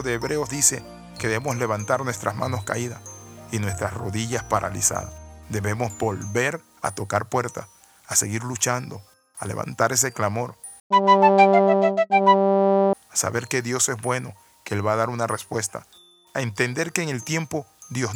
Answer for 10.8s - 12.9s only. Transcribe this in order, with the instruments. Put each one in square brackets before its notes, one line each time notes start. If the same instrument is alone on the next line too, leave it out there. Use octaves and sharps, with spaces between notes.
[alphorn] G3 [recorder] B5
[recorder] B5
A5
G5
F5
E5
E5
E5
[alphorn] G3 [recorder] G5
[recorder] B5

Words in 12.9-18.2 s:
saber que Dios es bueno, que Él va a dar una respuesta, a entender que en el tiempo Dios